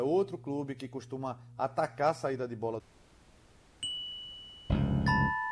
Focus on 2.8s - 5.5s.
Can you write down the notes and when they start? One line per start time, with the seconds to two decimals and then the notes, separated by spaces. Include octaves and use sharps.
3.83 F#7
4.69 F1 C#2 G2
5.06 A5 B5 A6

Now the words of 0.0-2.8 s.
outro clube que costuma atacar a saída de bola